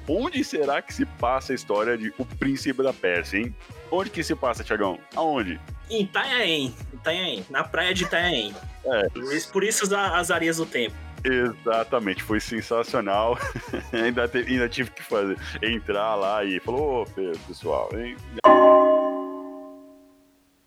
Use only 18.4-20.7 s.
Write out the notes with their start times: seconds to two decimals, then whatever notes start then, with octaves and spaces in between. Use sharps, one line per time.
18.44 C#4 D#4 F#4 D#5 C6